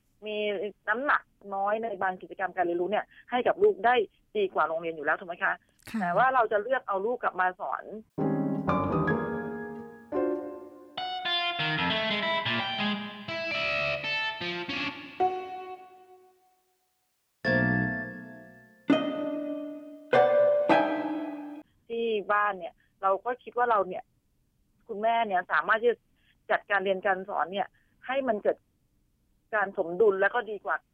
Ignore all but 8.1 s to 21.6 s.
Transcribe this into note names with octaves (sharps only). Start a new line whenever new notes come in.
D#3 G3 G#3 C4 C#4 G#4
G1 F#2 D5 D6
D#2 E3 D4 G4 D#6
A#3 G#4 G#6
D4 F4 F#4 C5
F#5
F4
D#3
F2
A3
G#3
E4
A#2
G5
G#3
E4
D5 E5
A4
F3
C#4 D4
F#4
B1 A3 A#3 C5 A5 G#6 A6
D4 D#5
B4 C5 D5 F#5
D4 D#4 E5 G5 G#5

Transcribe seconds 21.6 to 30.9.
ที่บ้านเนี่ย เราก็คิดว่าเราเนี่ยคุณแม่เนี่ยสามารถที่จะจัดการเรียนการสอนเนี่ยให้มันเกิดการสมดุลแล้วก็ดีกว่า